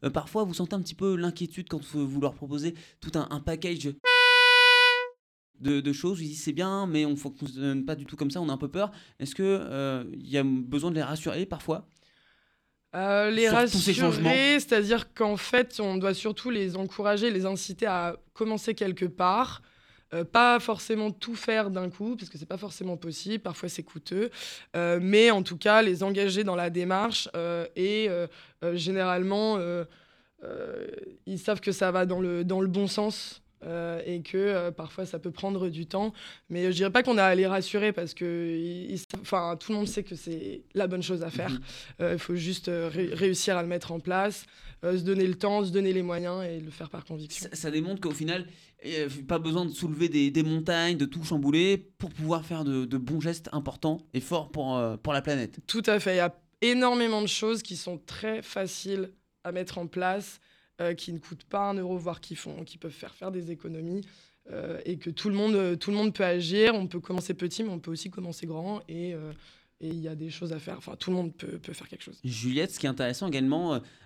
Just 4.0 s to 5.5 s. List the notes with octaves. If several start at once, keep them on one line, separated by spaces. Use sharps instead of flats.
B4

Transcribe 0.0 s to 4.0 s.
parfois vous sentez un petit peu l'inquiétude quand vous, vous leur proposez tout un, package